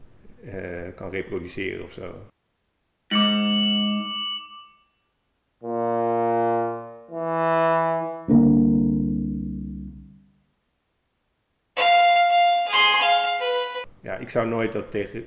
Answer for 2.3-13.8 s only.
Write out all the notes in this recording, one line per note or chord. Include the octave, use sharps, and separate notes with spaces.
G#2 D6 C#7 F#7
A#2
E3
C2 D3 A#3
F5
F5
G#4 C6
F5
B4